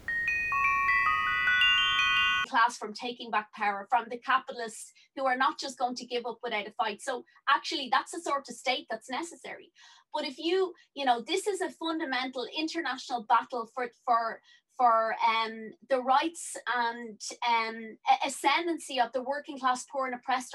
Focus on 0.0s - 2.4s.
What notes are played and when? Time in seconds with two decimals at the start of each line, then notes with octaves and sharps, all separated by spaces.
0.08 A#6
0.28 D#7
0.52 C#6
0.64 D7
0.88 B6
1.06 D#6
1.27 F#6
1.47 F#6
1.61 F7
1.78 G7
1.99 D#7
2.17 F7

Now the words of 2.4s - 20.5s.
class from taking back power from the capitalists who are not just going to give up without a fight. So actually that's the sort of state that's necessary. But if you, you know, this is a fundamental international battle for for for um, the rights and um, ascendancy of the working class poor and oppressed